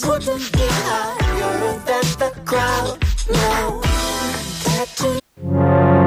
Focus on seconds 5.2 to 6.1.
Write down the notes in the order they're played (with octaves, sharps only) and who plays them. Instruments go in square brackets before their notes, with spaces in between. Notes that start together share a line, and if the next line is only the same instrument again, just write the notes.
[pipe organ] F#2 C#3 F3